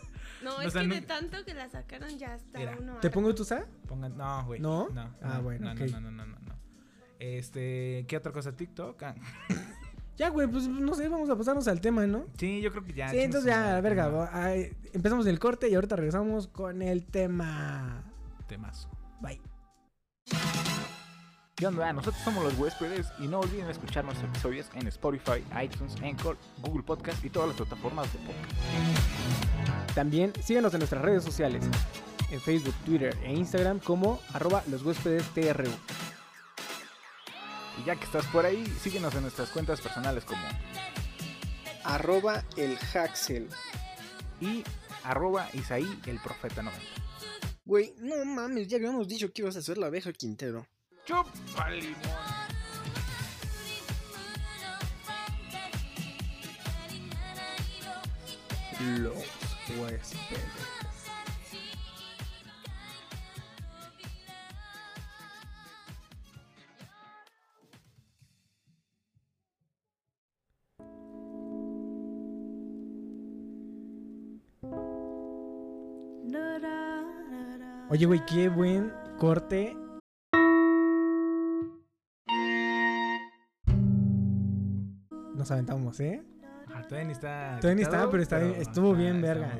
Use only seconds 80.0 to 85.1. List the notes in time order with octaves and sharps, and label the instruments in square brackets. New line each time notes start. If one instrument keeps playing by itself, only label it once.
[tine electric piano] E4 C#6 E6 A#6
[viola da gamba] A#3 F4 C5 [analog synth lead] A#5
[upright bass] G2 B2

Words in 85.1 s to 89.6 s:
nos aventamos, ¿eh? Ah, todavía ni está. Todavía ni estaba, pero, está bien- estuvo está- bien, está verga.